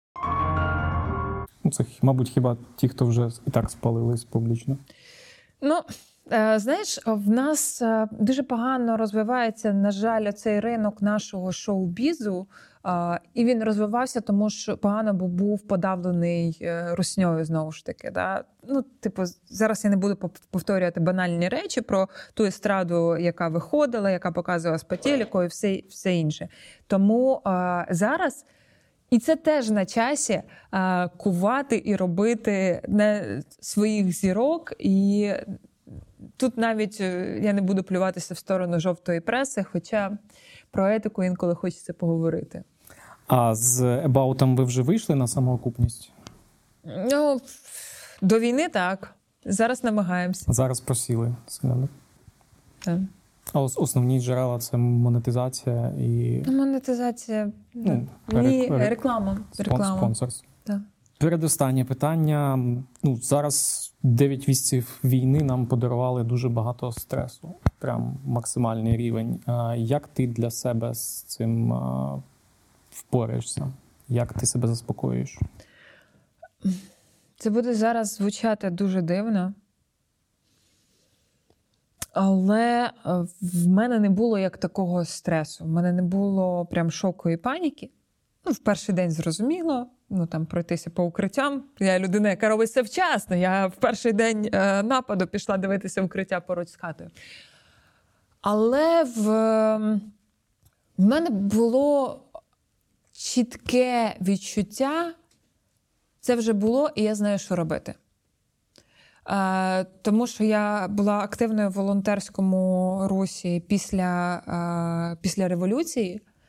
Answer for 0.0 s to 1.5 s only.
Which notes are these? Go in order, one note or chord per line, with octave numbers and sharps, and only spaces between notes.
C6
F1 C#6
D#3
F1 F6
D#2
C#6
A#1 C6
G3 C#6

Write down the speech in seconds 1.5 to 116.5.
Ну, Це, мабуть, хіба ті, хто вже і так спалились публічно? Ну, е, знаєш, в нас е, дуже погано розвивається, на жаль, цей ринок нашого шоу-бізу. І він розвивався, тому що погано був подавлений е, русньою знову ж таки. Да? Ну, типу, зараз я не буду повторювати банальні речі про ту естраду, яка виходила, яка показувала Патєліко і все, все інше. Тому а, зараз. І це теж на часі а, кувати і робити не своїх зірок. І тут навіть е, я не буду плюватися в сторону жовтої преси, хоча про етику інколи хочеться поговорити. А з Ебаутом ви вже вийшли на самоокупність? Ну, до війни так. Зараз намагаємося. Зараз просіли сильно. Так. А основні джерела це монетизація і. Ну, монетизація. Ну, Ні, рек... реклама. реклама. Спонсорство. Так. Передостаннє питання. Ну, Зараз 9 місяців війни нам подарували дуже багато стресу. Прям максимальний рівень. Як ти для себе з цим впораєшся? Як ти себе заспокоюєш? Це буде зараз звучати дуже дивно. Але е, в мене не було як такого стресу. В мене не було прям шоку і паніки. Ну, В перший день зрозуміло, ну там пройтися по укриттям. Я людина, яка робить це вчасно. Я в перший день е, нападу пішла дивитися укриття поруч з хатою. Але в, в мене було чітке відчуття, це вже було, і я знаю, що робити. Е, тому що я була активною в волонтерському русі після, е, після революції.